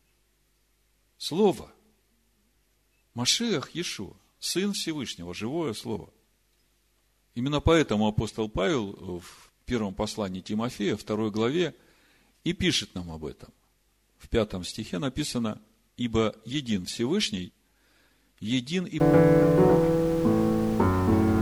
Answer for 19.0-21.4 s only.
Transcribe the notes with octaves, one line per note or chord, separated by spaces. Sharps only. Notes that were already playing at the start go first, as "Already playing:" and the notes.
Already playing: D3 E3
E3
E3
F#3
E3
A2
F#2
A2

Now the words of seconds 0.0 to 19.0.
Слово. Машиах Иешуа, Сын Всевышнего, живое Слово. Именно поэтому апостол Павел в первом послании Тимофея, второй главе, и пишет нам об этом. В пятом стихе написано, «Ибо един Всевышний, един и